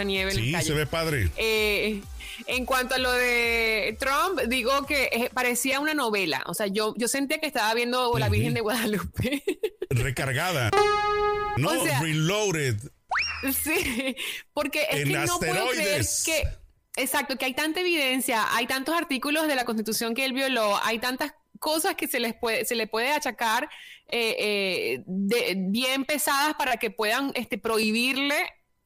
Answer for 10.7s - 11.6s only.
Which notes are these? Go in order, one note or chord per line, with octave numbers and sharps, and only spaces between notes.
G4
G#4